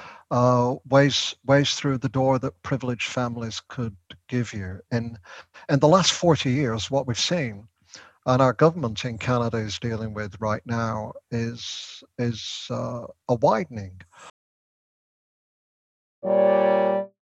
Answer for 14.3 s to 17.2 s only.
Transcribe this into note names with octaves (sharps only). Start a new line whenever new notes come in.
A#2 G3 C#5 D5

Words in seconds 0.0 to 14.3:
uh, ways ways through the door that privileged families could give you. And in the last 40 years, what we've seen, and our government in Canada is dealing with right now, is is uh, a widening